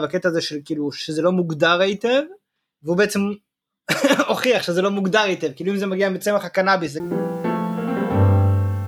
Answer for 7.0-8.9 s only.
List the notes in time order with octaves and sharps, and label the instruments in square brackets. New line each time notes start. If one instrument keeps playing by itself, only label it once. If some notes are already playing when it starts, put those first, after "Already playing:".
Already playing: [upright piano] F3
E3 G3
F3 A3
A#3
C4
G3 A#3
[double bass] G2 [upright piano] A3 C4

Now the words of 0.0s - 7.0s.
הקטע הזה של כאילו, שזה לא מוגדר היטב, והוא בעצם הוכיח שזה לא מוגדר היטב, כאילו אם זה מגיע מצמח הקנאביס זה